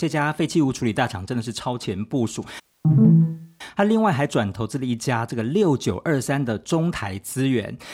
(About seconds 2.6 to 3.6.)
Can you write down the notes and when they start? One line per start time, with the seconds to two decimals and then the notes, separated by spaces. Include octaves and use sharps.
2.85 D#3
2.91 C3
2.98 A3
3.04 E3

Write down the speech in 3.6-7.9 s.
它另外还转投资了一家这个六九二三的中台资源